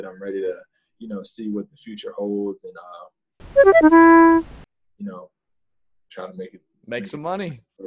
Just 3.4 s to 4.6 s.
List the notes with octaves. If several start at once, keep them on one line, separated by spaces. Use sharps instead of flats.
C#5
G4
E5
D#4
E4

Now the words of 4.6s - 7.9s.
you know, try to make it make, make some it money.